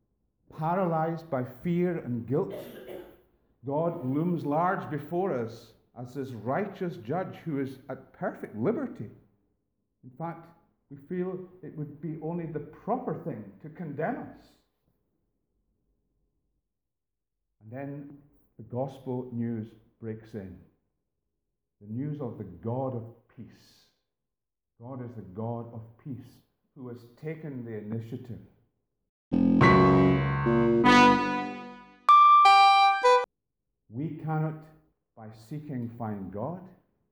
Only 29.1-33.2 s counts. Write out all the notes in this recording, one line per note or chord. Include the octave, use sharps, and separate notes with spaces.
F1
C#2 F#2 C#6 B6
A#2
G1 B3
D6
G5
B4